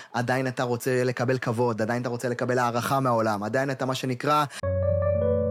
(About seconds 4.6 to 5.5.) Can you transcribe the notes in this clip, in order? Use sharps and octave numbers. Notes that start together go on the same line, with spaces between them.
F#2 C#5
D5
E3
D5
A3
B4